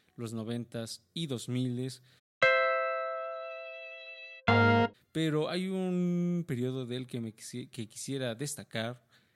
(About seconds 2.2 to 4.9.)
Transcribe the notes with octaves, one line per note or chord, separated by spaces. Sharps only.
C5 E5
G#2 A#3 F5